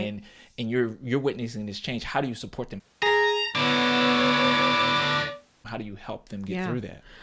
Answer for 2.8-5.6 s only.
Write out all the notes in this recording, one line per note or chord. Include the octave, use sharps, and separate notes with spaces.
G#4 A#5
D3 B3 E4 C#5 D6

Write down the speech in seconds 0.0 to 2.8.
and and you're you're witnessing this change? How do you support them?